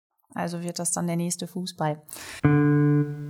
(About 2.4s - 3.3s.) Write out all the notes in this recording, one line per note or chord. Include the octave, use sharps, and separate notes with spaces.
D3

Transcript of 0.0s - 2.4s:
Also wird das dann der nächste Fußball.